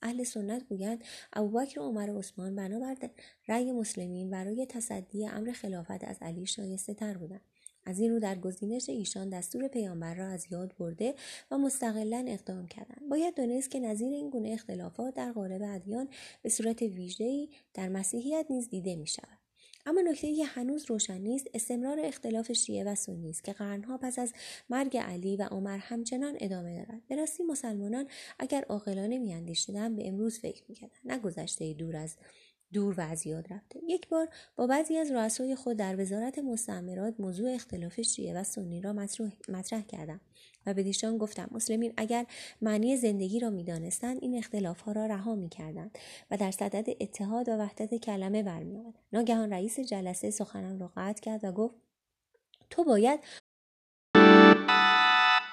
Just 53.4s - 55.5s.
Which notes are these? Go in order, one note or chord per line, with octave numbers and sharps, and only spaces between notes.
G3 A3 D4 E4 F#4 A4
F#5 A5 B5 D#6 E6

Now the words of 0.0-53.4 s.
اهل سنت گویند ابوبکر و عمر و عثمان بنابر رأی مسلمین برای تصدی امر خلافت از علی شایسته تر بودند. از این رو در گزینش ایشان دستور پیامبر را از یاد برده و مستقلا اقدام کردند. باید دانست که نظیر این گونه اختلافات در قالب ادیان به صورت ویژه‌ای در مسیحیت نیز دیده می شود. اما نکته که هنوز روشن نیست استمرار اختلاف شیعه و سنی است که قرنها پس از مرگ علی و عمر همچنان ادامه دارد. به راستی مسلمانان اگر عاقلانه میاندیشیدند به امروز فکر می‌کردند. نه گذشته دور از دور و از یاد رفته. یک بار با بعضی از رؤسای خود در وزارت مستعمرات موضوع اختلاف شیعه و سنی را مطرح کردم و به دیشان گفتم مسلمین اگر معنی زندگی را می‌دانستند این اختلاف ها را رها می‌کردند و در صدد اتحاد و وحدت کلمه برمیآمدند ناگهان رئیس جلسه سخنم را قطع کرد و گفت تو باید